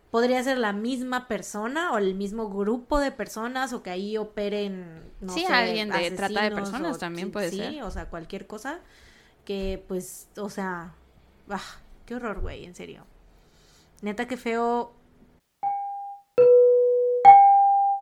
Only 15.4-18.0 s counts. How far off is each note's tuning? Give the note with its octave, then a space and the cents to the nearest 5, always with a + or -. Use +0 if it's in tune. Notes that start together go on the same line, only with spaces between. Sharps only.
G5 +40
B4 -10
G5 +30